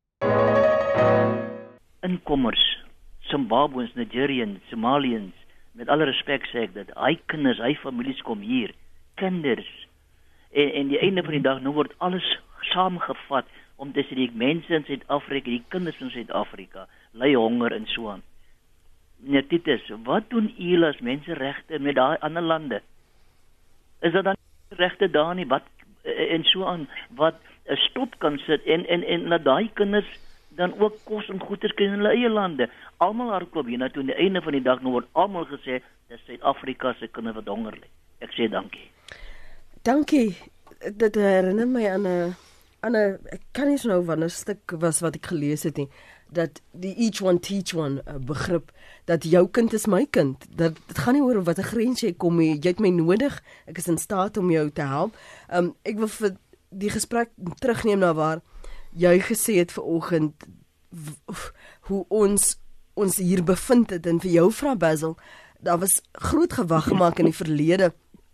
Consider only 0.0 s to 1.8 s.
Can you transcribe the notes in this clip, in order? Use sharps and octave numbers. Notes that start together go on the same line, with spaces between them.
A2 G#3 B3 C#5
D#5
C#5
D#5
C#5
D#5
C#5
D#5
C#5
A2 F#3 B3 D#5
C#5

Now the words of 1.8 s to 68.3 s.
inkommers, Zimbabweans, Nigerians, Somalians, met alle respek sê ek dat hy kinders, hy families kom hier, kinders. En en die einde van die dag nou word alles saamgevat om te sê die mense in Suid-Afrika, die kinders in Suid-Afrika, ly honger en so aan. Nee, dit is wat doen julle as menseregte met daai ander lande? Is dit dan regte daar nie wat en so aan wat 'n stop kan sit en en en laat daai kinders dan ook kos en goeder kry in hulle eie lande. Almal hardloop hier na toe aan die einde van die dag nou word almal gesê dis Suid-Afrika se kinders wat honger ly. Ek sê dankie. Dankie. Dit herinner my aan 'n aan 'n ek kan nie nou wanneer stuk was wat ek gelees het nie dat die each one teach one uh, begrip dat jou kind is my kind dat dit gaan nie oor watter grens jy kom jy het my nodig ek is in staat om jou te help um, ek wil vir die gesprek terugneem na waar jy gesê het ver oggend hoe ons ons hier bevind het en vir jou vra Basil daar was groot gewag gemaak in die verlede